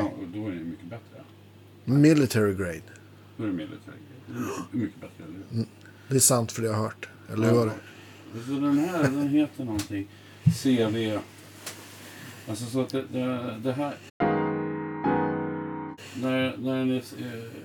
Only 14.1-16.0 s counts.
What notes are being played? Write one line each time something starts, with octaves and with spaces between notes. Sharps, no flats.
F#2 D#3 G#3 B3 F5
F#2 D#3 G#3 B3 G#5